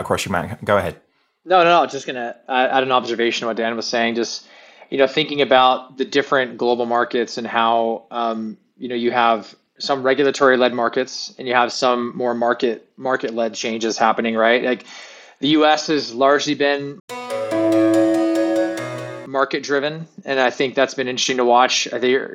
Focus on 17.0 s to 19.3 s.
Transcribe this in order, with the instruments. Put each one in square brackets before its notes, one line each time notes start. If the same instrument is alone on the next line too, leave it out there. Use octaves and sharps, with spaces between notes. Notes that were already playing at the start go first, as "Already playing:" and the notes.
[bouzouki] B3
A2
[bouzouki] A2 [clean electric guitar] E4
[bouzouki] A2
F#3
B3
F#3
F#3
B2
B2